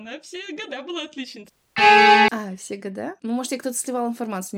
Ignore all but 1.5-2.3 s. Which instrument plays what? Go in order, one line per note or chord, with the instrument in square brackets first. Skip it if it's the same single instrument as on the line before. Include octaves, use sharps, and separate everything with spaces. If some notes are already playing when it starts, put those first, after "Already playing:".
[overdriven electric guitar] A3 [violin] G#4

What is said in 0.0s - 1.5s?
Она все года была отличницей.